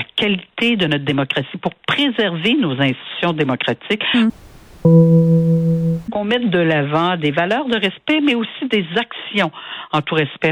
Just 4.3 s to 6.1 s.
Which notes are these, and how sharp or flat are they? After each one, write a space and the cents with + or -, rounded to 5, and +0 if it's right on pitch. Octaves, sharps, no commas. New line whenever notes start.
E3 +0 B4 +0